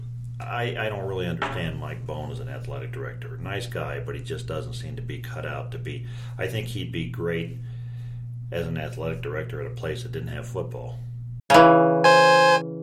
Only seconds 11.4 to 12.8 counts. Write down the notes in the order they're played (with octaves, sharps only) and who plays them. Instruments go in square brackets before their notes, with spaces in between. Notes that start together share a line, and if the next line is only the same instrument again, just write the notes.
[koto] C#3 E3
[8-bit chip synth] C5 G#5